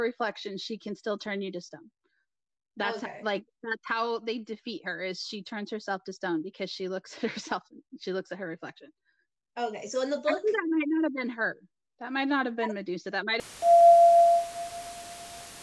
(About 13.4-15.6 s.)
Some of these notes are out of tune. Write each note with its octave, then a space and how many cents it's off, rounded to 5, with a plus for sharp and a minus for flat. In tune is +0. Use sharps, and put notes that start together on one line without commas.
F5 -35
F5 -15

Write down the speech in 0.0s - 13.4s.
reflection, she can still turn you to stone. That's Okay. like that's how they defeat her is she turns herself to stone because she looks at herself she looks at her reflection. Okay, so in the book, that might not have been her. That might not have been Medusa. That might